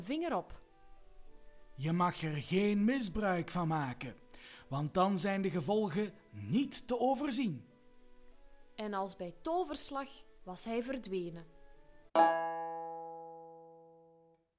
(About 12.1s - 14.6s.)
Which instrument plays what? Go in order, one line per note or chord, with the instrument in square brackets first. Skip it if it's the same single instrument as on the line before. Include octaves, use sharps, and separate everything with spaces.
[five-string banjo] E3 G#5